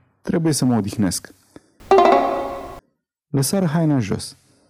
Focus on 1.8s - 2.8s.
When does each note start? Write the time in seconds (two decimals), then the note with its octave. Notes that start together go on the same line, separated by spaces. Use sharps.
1.91 G4
1.98 F4
2.05 E4
2.12 C#4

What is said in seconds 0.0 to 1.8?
Trebuie să mă odihnesc.